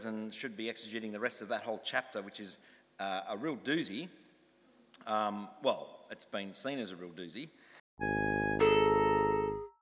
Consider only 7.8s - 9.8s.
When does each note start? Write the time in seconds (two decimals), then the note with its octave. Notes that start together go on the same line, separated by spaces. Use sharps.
8.01 G#1 G#5
8.60 G#4 A4 A#5